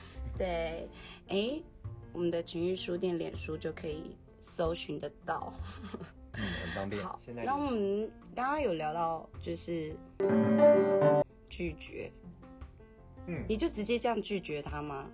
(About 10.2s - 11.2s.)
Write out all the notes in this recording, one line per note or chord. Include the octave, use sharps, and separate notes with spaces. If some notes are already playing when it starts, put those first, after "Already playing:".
Already playing: G3 D4
A2
A2
D4
G3
G3
D3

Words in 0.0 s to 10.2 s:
对，哎，我们的情欲书店脸书就可以搜寻得到，嗯，很方便。好，那我们刚刚有聊到就是